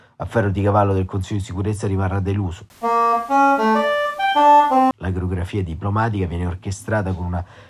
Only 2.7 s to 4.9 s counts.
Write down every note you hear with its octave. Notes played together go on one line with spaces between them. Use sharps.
A#3
C#4
A3
D5
G5
D4
C4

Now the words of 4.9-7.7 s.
La coreografia diplomatica viene orchestrata con una